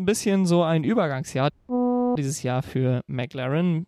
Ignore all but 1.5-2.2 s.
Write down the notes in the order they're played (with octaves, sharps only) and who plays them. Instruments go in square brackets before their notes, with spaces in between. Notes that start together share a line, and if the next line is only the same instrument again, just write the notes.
[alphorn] B3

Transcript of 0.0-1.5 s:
bisschen so ein Übergangsjahr